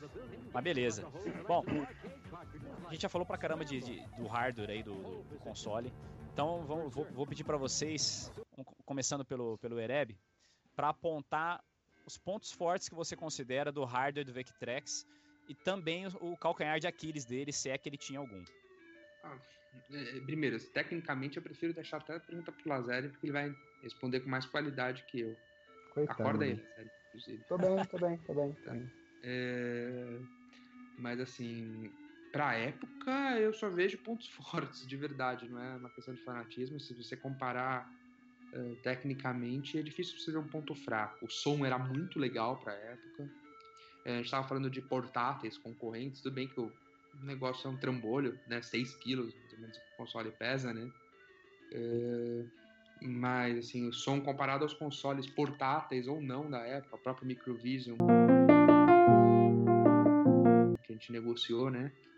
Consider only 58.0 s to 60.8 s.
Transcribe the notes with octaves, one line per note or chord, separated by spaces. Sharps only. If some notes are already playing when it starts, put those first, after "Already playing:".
Already playing: A#2 F3
A#3
C4
D4
D4
F4
A#2 G3
F4
D4
D4
A#2 F3 C4
A#3